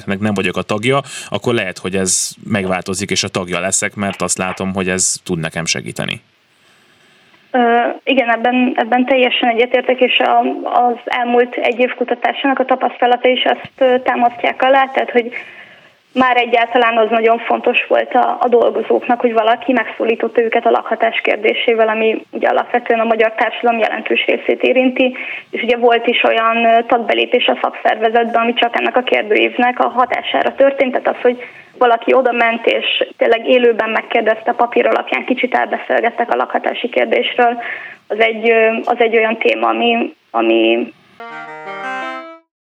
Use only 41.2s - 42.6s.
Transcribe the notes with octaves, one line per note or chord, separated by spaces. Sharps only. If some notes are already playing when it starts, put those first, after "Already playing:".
Already playing: A#3
D#3
D#3
G3
C4
E4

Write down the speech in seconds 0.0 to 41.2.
meg nem vagyok a tagja, akkor lehet, hogy ez megváltozik, és a tagja leszek, mert azt látom, hogy ez tud nekem segíteni. Uh, igen, ebben, ebben teljesen egyetértek, és a, az elmúlt egy év kutatásának a tapasztalata is azt támasztják alá, tehát hogy már egyáltalán az nagyon fontos volt a, a dolgozóknak, hogy valaki megszólította őket a lakhatás kérdésével, ami ugye alapvetően a magyar társadalom jelentős részét érinti, és ugye volt is olyan tagbelépés a szakszervezetben, ami csak ennek a kérdőívnek a hatására történt, tehát az, hogy valaki oda ment, és tényleg élőben megkérdezte papír alapján, kicsit elbeszélgettek a lakhatási kérdésről, az egy, az egy olyan téma, ami, ami